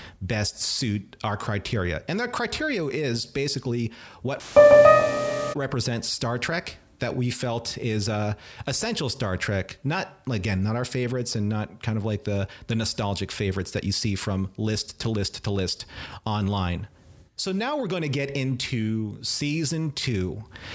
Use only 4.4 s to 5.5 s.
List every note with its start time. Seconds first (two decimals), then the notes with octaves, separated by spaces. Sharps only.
4.56 D5
4.71 D5
4.85 D#5
4.99 D#5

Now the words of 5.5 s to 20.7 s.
represents Star Trek that we felt is uh, essential Star Trek. Not again, not our favorites, and not kind of like the the nostalgic favorites that you see from list to list to list online. So now we're going to get into season two,